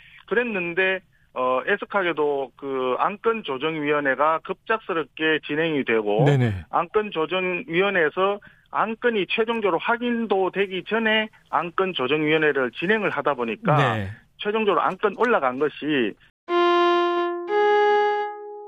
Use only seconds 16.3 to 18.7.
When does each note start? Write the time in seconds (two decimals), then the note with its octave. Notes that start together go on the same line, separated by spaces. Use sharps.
16.50 F4
17.49 G#4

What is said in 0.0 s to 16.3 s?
그랬는데 어, 애석하게도 그 안건 조정 위원회가 급작스럽게 진행이 되고 네네. 안건 조정 위원회에서 안건이 최종적으로 확인도 되기 전에 안건 조정 위원회를 진행을 하다 보니까 네. 최종적으로 안건 올라간 것이